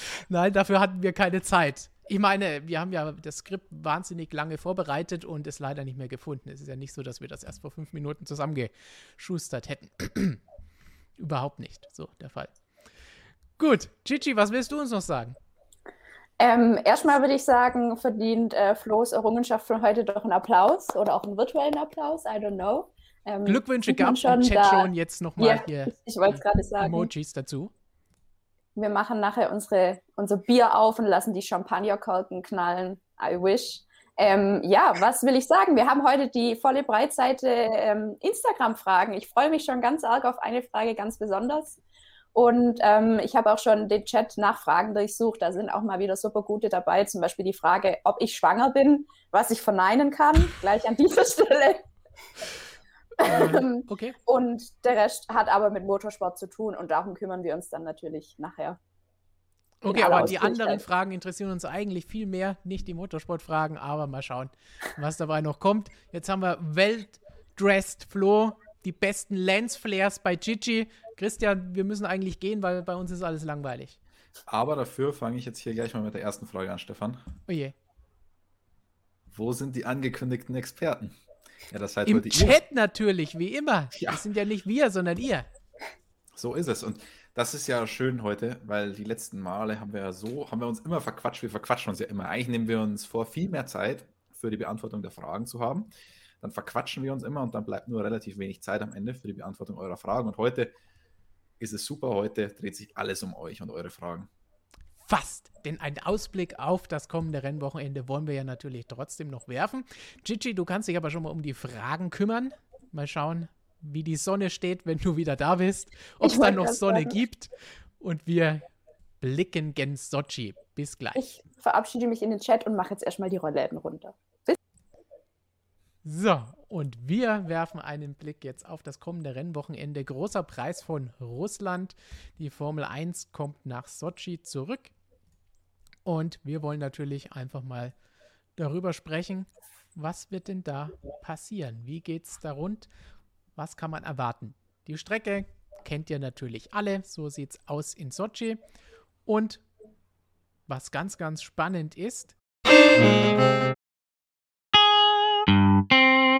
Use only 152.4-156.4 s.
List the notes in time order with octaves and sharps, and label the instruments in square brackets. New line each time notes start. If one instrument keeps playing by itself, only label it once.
[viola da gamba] D4 D#4 C5
A#2 G#3
C3 C4
[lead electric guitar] G#4
G2
C4